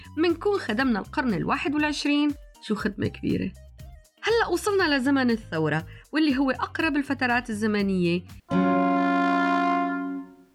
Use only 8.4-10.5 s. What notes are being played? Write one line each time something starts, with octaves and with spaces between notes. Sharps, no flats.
F#3 C#4 F4